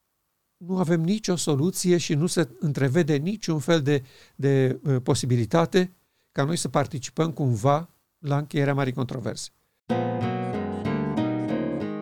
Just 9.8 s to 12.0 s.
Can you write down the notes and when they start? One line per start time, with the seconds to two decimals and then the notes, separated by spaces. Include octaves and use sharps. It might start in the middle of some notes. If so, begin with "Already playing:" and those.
9.89 A#2 F3 G#3 B3
10.21 B2 F#3 A#3
10.53 F#2 D#3 G#3
10.85 D2 D3 G3 A#3
11.17 B2 G3 A#3 D#4
11.48 D2 C#3 F3 A#3
11.80 D#3 G#3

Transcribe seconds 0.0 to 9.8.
nu avem nicio soluție și nu se întrevede niciun fel de, de uh, posibilitate ca noi să participăm cumva la încheierea marii controverse.